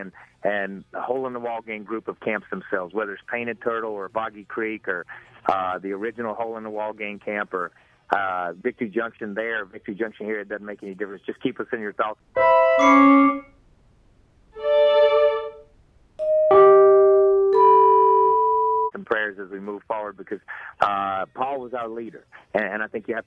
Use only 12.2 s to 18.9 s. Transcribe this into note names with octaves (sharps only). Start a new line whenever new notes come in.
C5 E5 B5
C#4 D6 C7 C#7
A4 D5
D#5
G4
A4 B5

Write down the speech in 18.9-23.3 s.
and prayers as we move forward because uh, Paul was our leader, and, and I think you have